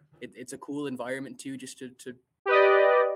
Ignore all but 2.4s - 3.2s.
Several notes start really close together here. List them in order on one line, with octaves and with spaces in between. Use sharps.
G4 B4 D#5 D5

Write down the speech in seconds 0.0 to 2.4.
it, it's a cool environment too, just to, to